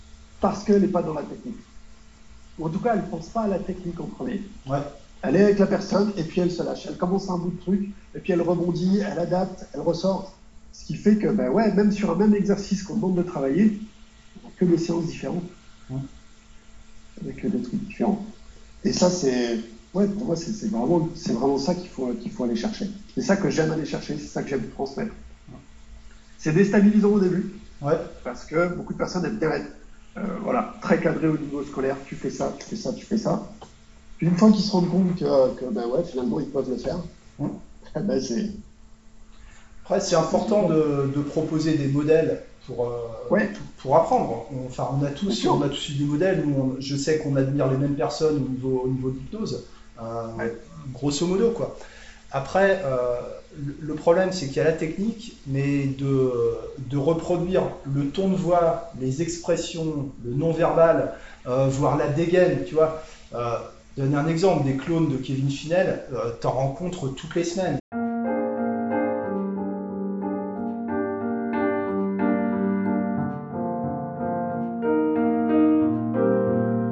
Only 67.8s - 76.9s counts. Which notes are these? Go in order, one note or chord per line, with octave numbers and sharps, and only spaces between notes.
A#3
D4 G#4 C5
A#3
D4 G#4 C5
G3
D4 G#4
G3
D4 G#4
A#3
D4 G4
A#3
D4 G4
G3
A#3 D4
G3
A#3 D4
D3
F3 A#3
D3
F3 A#3
A#3
D#4 A#4
A#3
D#4 A#4
A#2
G3 C4 G4 A#4
A#2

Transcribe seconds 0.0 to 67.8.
parce qu'elle n'est pas dans la technique. Ou en tout cas, elle ne pense pas à la technique en premier. Ouais. Elle est avec la personne et puis elle se lâche. Elle commence un bout de truc et puis elle rebondit, elle adapte, elle ressort. Ce qui fait que, ben ouais, même sur un même exercice qu'on demande de travailler, on n'a que des séances différentes. Avec des trucs différents. Et ça, c'est, ouais, pour moi, c'est vraiment, vraiment ça qu'il faut, qu'il faut aller chercher. C'est ça que j'aime aller chercher, c'est ça que j'aime transmettre. C'est déstabilisant au début. Ouais. Parce que beaucoup de personnes aiment bien être, euh, voilà, très cadrées au niveau scolaire. Tu fais ça, tu fais ça, tu fais ça. Puis une fois qu'ils se rendent compte que, ben ouais, finalement, ils peuvent le faire, eh ben c'est. Après, c'est important de, de, proposer des modèles pour, euh, pour apprendre. enfin, on a tous, on a tous eu des modèles où je sais qu'on admire les mêmes personnes au niveau, au niveau d'hypnose, euh, grosso modo, quoi. Après, euh, le problème, c'est qu'il y a la technique, mais de, de, reproduire le ton de voix, les expressions, le non-verbal, voire la dégaine, tu vois. Donner un exemple, des clones de Kevin Finel, euh, t'en rencontres toutes les semaines.